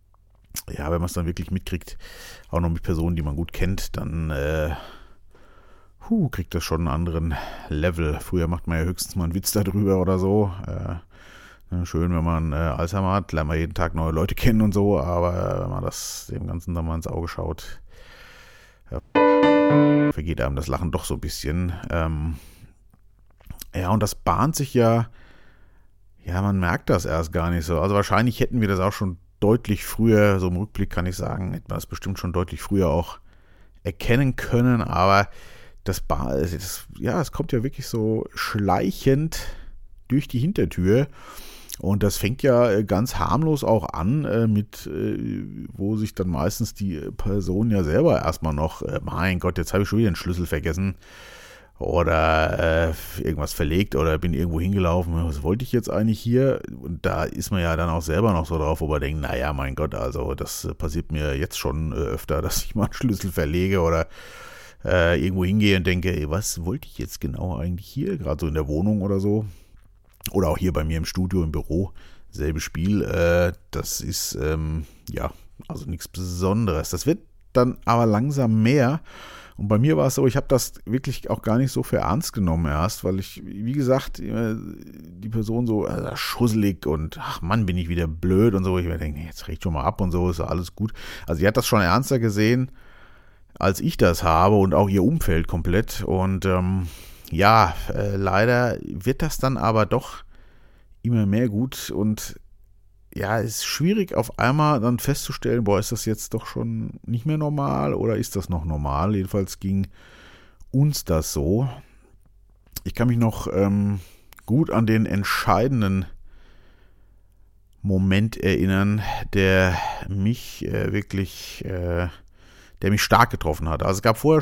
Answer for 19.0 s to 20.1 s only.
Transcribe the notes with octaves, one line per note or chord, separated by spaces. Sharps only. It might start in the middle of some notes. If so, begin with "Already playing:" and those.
D4 B4
D4
D3